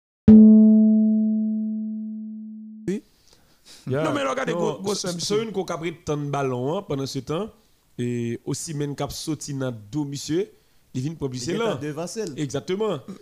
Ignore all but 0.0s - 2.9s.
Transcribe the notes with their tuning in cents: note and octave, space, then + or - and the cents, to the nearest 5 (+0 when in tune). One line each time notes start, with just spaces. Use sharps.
A3 -25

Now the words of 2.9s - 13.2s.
oui. Yeah. Non, mais regardez, une qu'on a pris tant de ballons hein, pendant ce temps. Et aussi, même cap sorti dans dos, monsieur. Il vient est là. devant celle. Exactement.